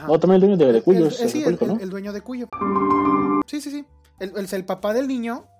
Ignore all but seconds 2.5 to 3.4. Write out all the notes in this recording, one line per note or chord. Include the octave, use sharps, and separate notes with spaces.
D6
G3 C6
D3 C6
D3 C6
G3 D6
D3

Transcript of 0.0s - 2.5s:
O también el dueño de, Cuyo. sí, el, dueño de Cuyo.